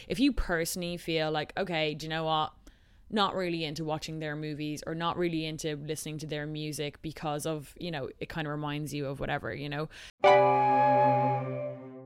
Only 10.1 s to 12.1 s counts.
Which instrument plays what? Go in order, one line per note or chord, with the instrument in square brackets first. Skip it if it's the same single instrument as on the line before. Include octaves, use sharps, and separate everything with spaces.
[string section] C3 [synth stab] G4 F#5 B5 [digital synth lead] D5 [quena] G#5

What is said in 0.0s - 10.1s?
if you personally feel like okay do you know what? Not really into watching their movies or not really into listening to their music because of you know it kind of reminds you of whatever you know?